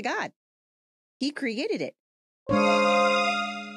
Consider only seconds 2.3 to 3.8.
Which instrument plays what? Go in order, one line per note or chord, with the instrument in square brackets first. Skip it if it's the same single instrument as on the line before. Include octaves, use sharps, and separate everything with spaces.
[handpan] G#3 D4 C#5 [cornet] C5 [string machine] F5 D#6